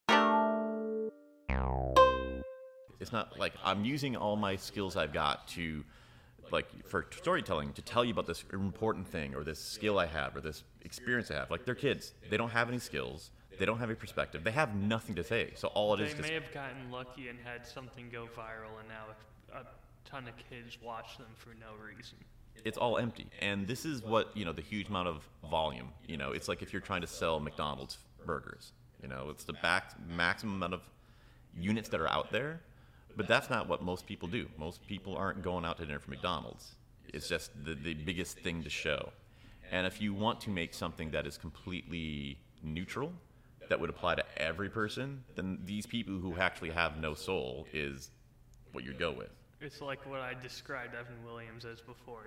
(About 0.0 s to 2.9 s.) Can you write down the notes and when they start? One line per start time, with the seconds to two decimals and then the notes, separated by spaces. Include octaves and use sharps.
0.09 A3 D4 G4 A#4
1.49 C2
1.96 C5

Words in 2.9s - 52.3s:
It's not like I'm using all my skills I've got to like for storytelling to tell you about this important thing or this skill I have or this experience I have. Like they're kids. They don't have any skills. They don't have a perspective. They have nothing to say. So all it They is is may have gotten lucky and had something go viral, and now a, a ton of kids watch them for no reason. it's all empty. And this is what, you know, the huge amount of volume, you know, it's like if you're trying to sell McDonald's burgers, you know, it's the back, maximum amount of units that are out there. But that's not what most people do. Most people aren't going out to dinner for McDonald's. It's just the, the biggest thing to show. And if you want to make something that is completely neutral, that would apply to every person, then these people who actually have no soul is what you'd go with. It's like what I described Evan Williams as before.